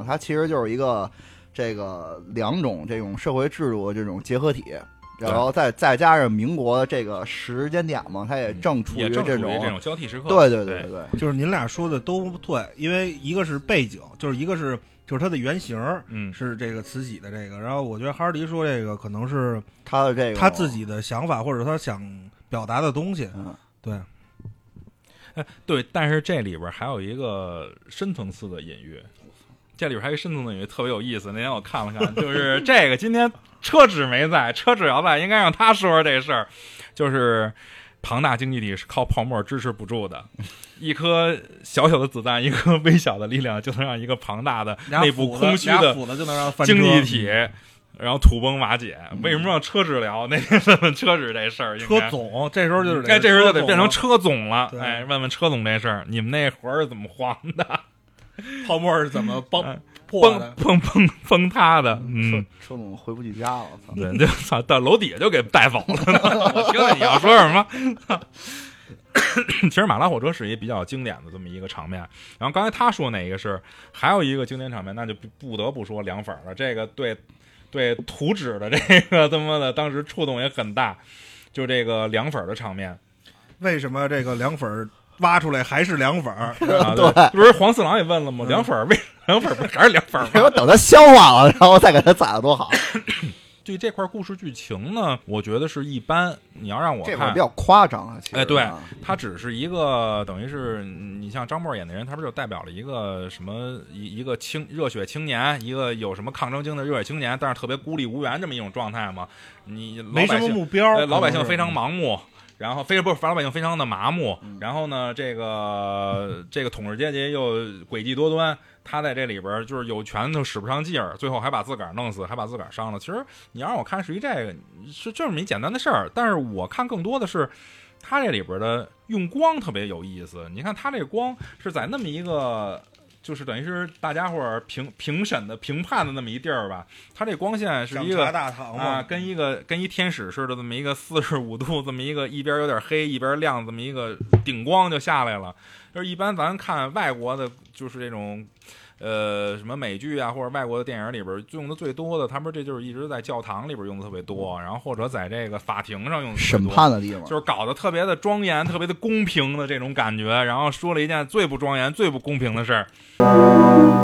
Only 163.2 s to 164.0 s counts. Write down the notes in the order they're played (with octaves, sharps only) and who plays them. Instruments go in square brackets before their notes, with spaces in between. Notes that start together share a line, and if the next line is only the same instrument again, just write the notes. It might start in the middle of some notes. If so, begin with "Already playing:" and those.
Already playing: [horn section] B2 G3 B3
[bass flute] F4
E4
D#4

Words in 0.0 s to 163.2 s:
它其实就是一个这个两种这种社会制度的这种结合体。然后再再加上民国这个时间点嘛，它也正处于这种这种交替时刻。对对对对，就是您俩说的都对，因为一个是背景，就是一个是就是它的原型，嗯，是这个慈禧的这个。然后我觉得哈尔迪说这个可能是他的这个他自己的想法，或者他想表达的东西。嗯，对。哎，对，但是这里边还有一个深层次的隐喻。这里边还有一深层的隐喻特别有意思。那天我看了看，就是 这个今天车纸没在，车纸要在，应该让他说说这事儿。就是庞大经济体是靠泡沫支持不住的，一颗小小的子弹，一颗微小的力量，就能让一个庞大的内部空虚的经济体，然后土崩瓦解。为什么让车纸聊？那天问问车纸这事儿，车总这时候就是该这时候就得变成车总了。对哎，问问车总这事儿，你们那活儿是怎么黄的？泡沫是怎么崩破崩的？崩崩崩塌的？嗯，车总回不去家了，操！对，就操到楼底下就给带走了。我听听你要说什么。其实马拉火车是一比较经典的这么一个场面。然后刚才他说哪个是还有一个经典场面，那就不不得不说凉粉了。这个对对图纸的这个他妈的当时触动也很大，就这个凉粉的场面。为什么这个凉粉挖出来还是凉粉儿？啊、对，不是黄四郎也问了吗？凉粉儿为 凉粉儿不还是凉粉吗？我等它消化了，然后再给它宰了多好。对这块故事剧情呢，我觉得是一般。你要让我这块比较夸张啊，哎，对，它只是一个等于是你像张默演的人，他不就代表了一个什么一一个青热血青年，一个有什么抗争精神热血青年，但是特别孤立无援这么一种状态吗？你没什么目标，老百姓非常盲目。然后非不是老百姓非常的麻木，然后呢，这个 这个统治阶级又诡计多端，他在这里边就是有权都使不上劲儿，最后还把自个儿弄死，还把自个儿伤了。其实你要让我看是一这个是这么一简单的事儿，但是我看更多的是他这里边的用光特别有意思。你看他这光是在那么一个。就是等于是大家伙儿评评审的评判的那么一地儿吧，它这光线是一个大堂啊，跟一个跟一天使似的这么一个四十五度这么一个一边有点黑一边亮这么一个顶光就下来了。就是一般咱看外国的，就是这种呃什么美剧啊或者外国的电影里边用的最多的，他们这就是一直在教堂里边用的特别多，然后或者在这个法庭上用的审判的地方，就是搞得特别的庄严、特别的公平的这种感觉，然后说了一件最不庄严、最不公平的事儿。